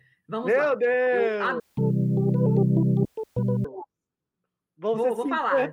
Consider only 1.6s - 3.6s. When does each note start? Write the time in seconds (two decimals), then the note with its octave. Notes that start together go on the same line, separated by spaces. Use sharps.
1.77 C3 E3 G3 A4
2.17 G4
2.34 B4
2.46 A4
2.57 G4
2.77 E4
2.97 G4
3.17 A4
3.36 B2 G3 B4
3.48 B4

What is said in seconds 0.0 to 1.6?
Vamos Meu lá. Deus!